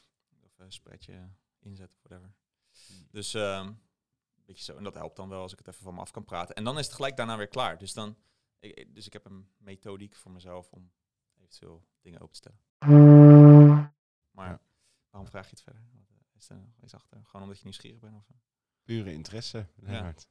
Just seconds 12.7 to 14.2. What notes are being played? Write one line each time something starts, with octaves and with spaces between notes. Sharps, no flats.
D3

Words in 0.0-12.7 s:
Of een spreadje inzetten, whatever. Hmm. Dus ehm, beetje zo. En dat helpt dan wel als ik het even van me af kan praten. En dan is het gelijk daarna weer klaar. Dus, dan, ik, dus ik heb een methodiek voor mezelf om eventueel dingen open te stellen.